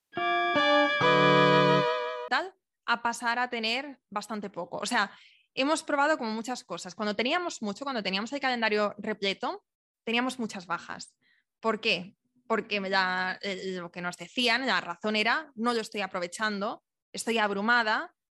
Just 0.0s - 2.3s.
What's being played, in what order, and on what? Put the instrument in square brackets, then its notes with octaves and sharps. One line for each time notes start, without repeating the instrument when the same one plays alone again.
[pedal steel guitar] F4 [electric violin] D6 G#6
[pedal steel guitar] D4 G#5 [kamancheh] D5
[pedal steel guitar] D3 F#3 D#6 [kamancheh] B4 D#5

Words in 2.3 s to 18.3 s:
tal, a pasar a tener bastante poco. O sea, hemos probado como muchas cosas. Cuando teníamos mucho, cuando teníamos el calendario repleto, teníamos muchas bajas. ¿Por qué? Porque lo que nos decían, la razón era, no lo estoy aprovechando, estoy abrumada,